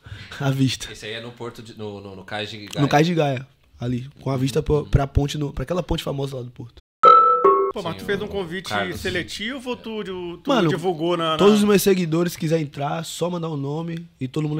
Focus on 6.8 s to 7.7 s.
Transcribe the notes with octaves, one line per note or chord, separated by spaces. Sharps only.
A#4 B4 E6
G4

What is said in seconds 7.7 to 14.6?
Pô, mas Sim, tu fez um convite Carlos. seletivo ou tu, tu Mano, divulgou na. na- Todos os meus seguidores, se quiser entrar, só mandar o nome e todo mundo